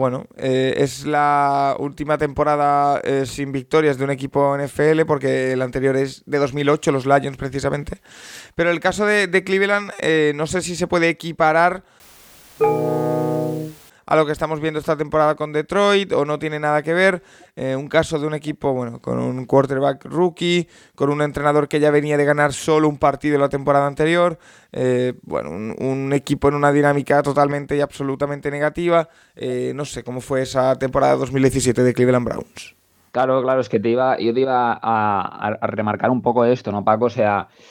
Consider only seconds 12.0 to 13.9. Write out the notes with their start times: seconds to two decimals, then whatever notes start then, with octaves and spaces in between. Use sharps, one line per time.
12.61 B2 D#3 A4 G#5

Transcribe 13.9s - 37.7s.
a lo que estamos viendo esta temporada con Detroit o no tiene nada que ver. Eh, un caso de un equipo, bueno, con un quarterback rookie, con un entrenador que ya venía de ganar solo un partido la temporada anterior. Eh, bueno, un, equipo en una dinámica totalmente y absolutamente negativa. Eh, no sé cómo fue esa temporada 2017 de Cleveland Browns. Claro, claro, es que te iba, yo te iba a, remarcar un poco esto, ¿no, Paco? O sea,